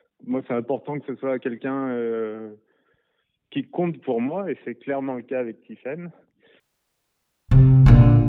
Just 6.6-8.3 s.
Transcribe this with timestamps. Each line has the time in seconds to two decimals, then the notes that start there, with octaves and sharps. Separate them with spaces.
7.51 C3
7.86 A#2 D3